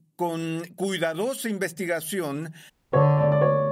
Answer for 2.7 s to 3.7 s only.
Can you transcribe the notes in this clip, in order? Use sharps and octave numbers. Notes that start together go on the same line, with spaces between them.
D3 C#5
D5
D5
C#5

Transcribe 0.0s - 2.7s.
con cuidadosa investigación,